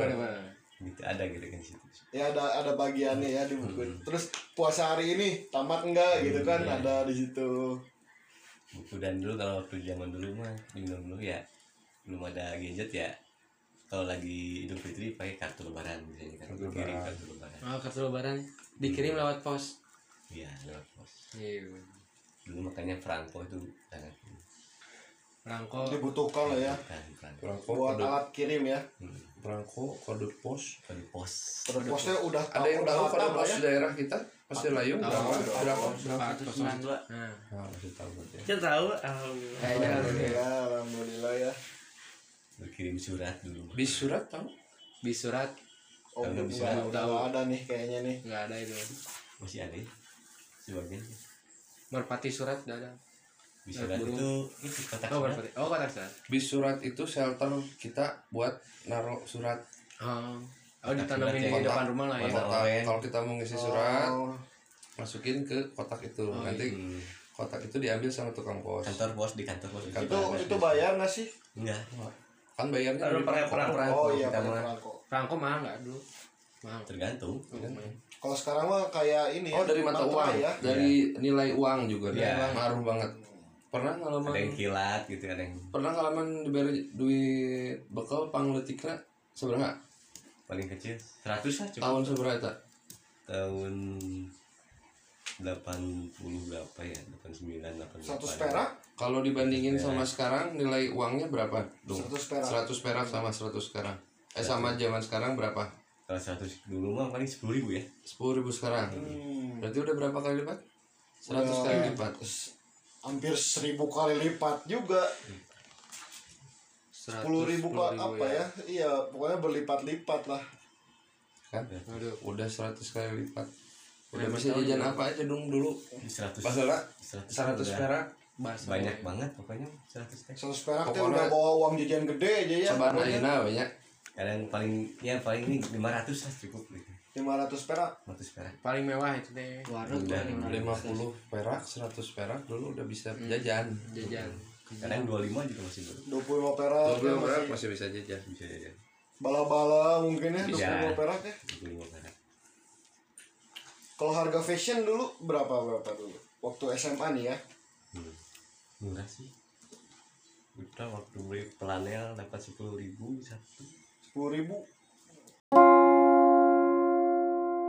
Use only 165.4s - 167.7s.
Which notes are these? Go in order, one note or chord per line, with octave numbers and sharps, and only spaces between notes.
C#4 F4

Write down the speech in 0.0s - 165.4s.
Gitu ada gitu kan di situ. Ya ada ada bagiannya ya di buku. Terus puasa hari ini tamat enggak gitu kan Iya. ada di situ. Buku dan dulu kalau waktu zaman dulu mah minum dulu ya belum ada gadget ya. Kalau lagi Idul Fitri pakai kartu lebaran biasanya kan. Kartu Kirim lebaran. kartu lebaran. oh kartu lebaran dikirim lewat pos Iya, lewat pos. iya Dulu makanya Franco itu sangat rangko Dibutuhkan lah ya kan Franco. perangko buat kode alat kirim ya. perangko kode pos. Di pos. Kode posnya udah Ada yang udah tahu kode lah pos ya. daerah kita? Pasti layu berapa? Berapa? berapa ratus sembilan dua nah Nah, masih tahu berarti. ya. kita tahu alhamdulillah Alhamdulillah, alhamdulillah ya. Berkirim surat dulu. Bis surat tahu? bis surat Oh, bisa nggak udah ada nih kayaknya nih. nggak ada itu Masih ada ya? Sebagian. merpati surat nggak ada Di surat burung. itu itu kotak oh surat. merpati oh kotak surat Bis surat itu shelter kita buat naruh surat. oh oh ditanamin di Kotak. depan rumah lah ya Kotak. Kalau kita mau ngisi surat, Oh, masukin ke kotak itu. Nanti Hmm. kotak itu diambil sama tukang pos. Kantor pos di kantor pos. Kantor. itu itu bayar nggak sih? Enggak. Kan bayarnya dari pakai perangko. perang Oh iya, kita mah. perangko. rangko mahal nggak dulu mahal Tergantung. Kalau sekarang mah kayak ini Oh dari mata uang, ya. dari nilai uang juga dia Iya. ngaruh banget. Pernah ngalaman Ada yang kilat gitu ada yang pernah ngalaman diberi duit bekal pangletikna seberapa? paling kecil 100 lah cuma Tahun seberapa? tahun 80 berapa ya 89 88 Satu perak, Kalau dibandingin sama sekarang nilai uangnya berapa? Dong. 100 perak. 100 perak sama 100 sekarang. Eh sama zaman sekarang berapa? kalau 100 dulu mah paling 10 ribu ya 10 ribu sekarang. Hmm, Berarti udah berapa kali lipat? 100 Udah. kali lipat. hampir seribu kali lipat juga. Sepuluh ribu pak apa ya? Iya, pokoknya berlipat-lipat lah. kan Waduh. udah 100 kali lipat udah bisa jajan apa aja dong dulu? 100 Pasalah 100 100 udah perak? banyak banget pokoknya. 100 teh 100 perak teh Pokoknya- udah bawa uang jajan gede aja ya Sabar ayeuna we nya kadang paling ya paling ini 500 lah cukup gitu. 500 perak. 100 perak. Paling mewah itu teh warung Udah, kan 50 perak 100 perak dulu udah bisa jajan. Jajan. Kadang 25 juga masih baru 25 perak 20 ya, perak masih masih bisa jajan. Bisa ya bala-bala mungkin ya Bisa. 25 perak ya. 25 perak kalau harga fashion dulu berapa berapa dulu? Waktu SMA nih ya. Hmm. murah sih. Udah waktu beli pelanel dapat 10 ribu satu 10 ribu?